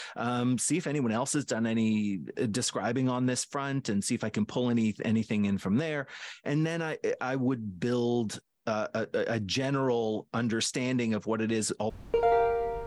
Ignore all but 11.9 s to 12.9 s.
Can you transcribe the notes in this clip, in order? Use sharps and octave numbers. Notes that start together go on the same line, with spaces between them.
A#4
F5
G4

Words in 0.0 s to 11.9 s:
um, see if anyone else has done any uh, describing on this front, and see if I can pull any anything in from there. And then I I would build a, a, general understanding of what it is, all